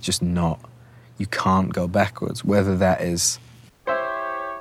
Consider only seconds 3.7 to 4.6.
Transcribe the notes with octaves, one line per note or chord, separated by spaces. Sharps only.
E4 G4 C5 C#5 E5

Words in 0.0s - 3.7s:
just not. You can't go backwards whether that is